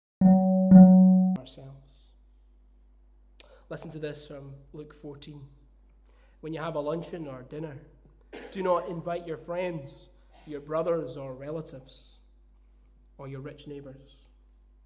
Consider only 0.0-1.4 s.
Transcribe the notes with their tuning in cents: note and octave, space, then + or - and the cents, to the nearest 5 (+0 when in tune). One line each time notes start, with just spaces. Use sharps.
F#3 +25
F#3 +10